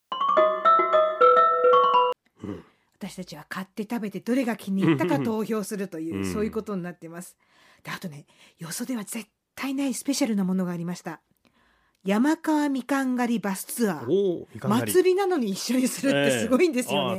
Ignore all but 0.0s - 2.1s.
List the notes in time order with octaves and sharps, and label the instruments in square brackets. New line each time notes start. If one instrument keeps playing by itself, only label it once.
[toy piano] C6
C#6
D6
F#4 D#5 D#6
E5 E6
F#4
D#5 D#6
B4 E6
E5 E6
B4
C#6
C6
B5